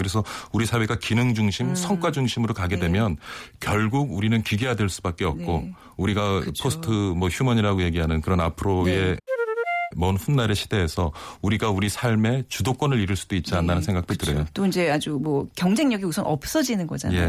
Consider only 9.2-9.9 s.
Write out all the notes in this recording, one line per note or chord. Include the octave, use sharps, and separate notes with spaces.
C5
A#4
A4
A#4
F5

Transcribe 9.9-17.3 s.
먼 훗날의 시대에서 우리가 우리 삶의 주도권을 잃을 수도 있지 않나는 생각도 그쵸. 들어요. 또 이제 아주 뭐 경쟁력이 우선 없어지는 거잖아요.